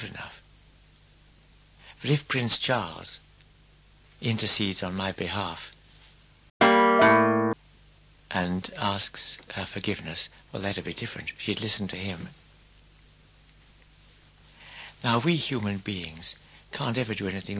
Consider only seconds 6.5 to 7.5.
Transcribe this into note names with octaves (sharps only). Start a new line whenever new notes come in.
G3 A#3
A2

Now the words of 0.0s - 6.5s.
enough. But if Prince Charles intercedes on my behalf